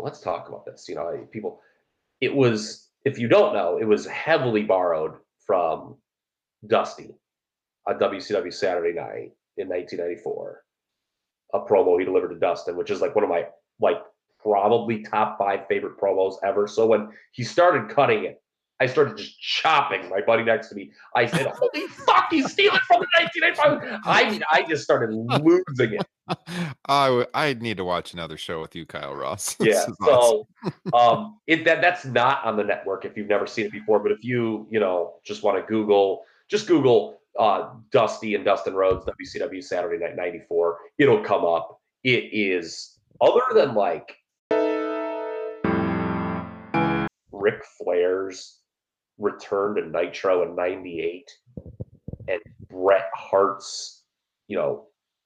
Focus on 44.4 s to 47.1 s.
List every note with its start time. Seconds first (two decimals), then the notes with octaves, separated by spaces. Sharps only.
44.51 D#4 A4 B4 E5
45.64 F2 A2 G3
46.74 C#2 E3 G#5 D7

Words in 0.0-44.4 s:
Let's talk about this. You know, people. It was, if you don't know, it was heavily borrowed from Dusty on WCW Saturday Night in 1994. A promo he delivered to Dustin, which is like one of my like probably top five favorite promos ever. So when he started cutting it, I started just chopping my buddy next to me. I said, "Holy fuck, he's stealing from the 1985." I mean, I just started losing it. I w- I need to watch another show with you, Kyle Ross. Yeah awesome. so um it that that's not on the network if you've never seen it before but if you you know just want to google just google uh dusty and dustin rhodes wcw saturday night 94 it'll come up it is other than like